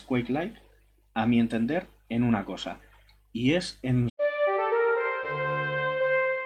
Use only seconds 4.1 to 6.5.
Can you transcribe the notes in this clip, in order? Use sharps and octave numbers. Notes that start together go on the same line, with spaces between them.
D5
G4
A4
A#4
C5
D2 D3 C5
C5